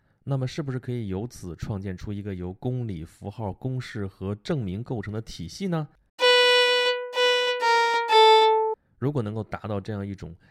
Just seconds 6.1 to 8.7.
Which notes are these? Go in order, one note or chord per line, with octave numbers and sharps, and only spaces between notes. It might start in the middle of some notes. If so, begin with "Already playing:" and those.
B4
B4
A#4
A4